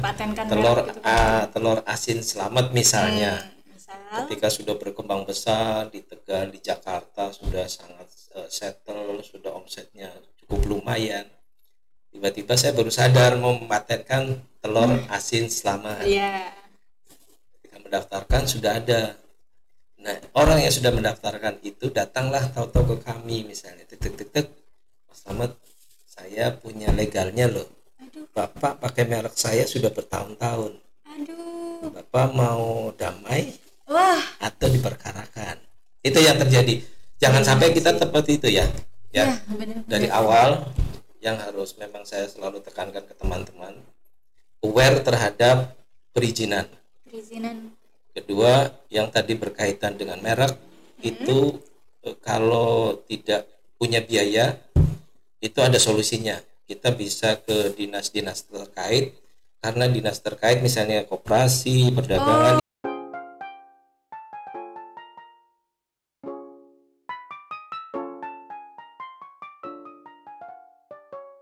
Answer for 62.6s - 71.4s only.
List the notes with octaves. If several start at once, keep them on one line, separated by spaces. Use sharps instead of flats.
C#4 F4 G#4 C5 G5
F5
G5
A5
G#5
G5
F4 A4 C#5 G#5
A5
A#5
A#5
C#4 F4 G#4 C#5
B5
D6
D#6
E6
C#4 F4 A4 C#5
A5
G#5
A#5
C6
C#6
D6
D4 F4 A4 C#5 E6
D#6
A#5
G#5
F5
F#5
D5
C#5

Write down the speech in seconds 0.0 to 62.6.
Patenkan telur merek kan. ah, telur asin selamat misalnya Misal. ketika sudah berkembang besar di Tegal di Jakarta sudah sangat eh, settle sudah omsetnya cukup lumayan tiba-tiba saya baru sadar mau mematenkan telur asin selamat Iya. ketika mendaftarkan sudah ada nah orang yang sudah mendaftarkan itu datanglah tahu-tahu ke kami misalnya tek tek tek Slamet saya punya legalnya loh. Aduh, Bapak pakai merek saya sudah bertahun-tahun. Aduh. Bapak mau damai Wah, atau diperkarakan? Itu yang terjadi. Jangan sampai kita seperti itu ya. Ya, ya benar. dari awal yang harus memang saya selalu tekankan ke teman-teman aware terhadap perizinan. Perizinan. kedua yang tadi berkaitan dengan merek itu eh, kalau tidak punya biaya itu ada solusinya. Kita bisa ke dinas-dinas terkait karena dinas terkait misalnya koperasi perdagangan